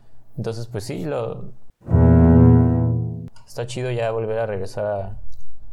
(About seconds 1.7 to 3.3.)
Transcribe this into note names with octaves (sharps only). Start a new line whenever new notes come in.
E2 A#2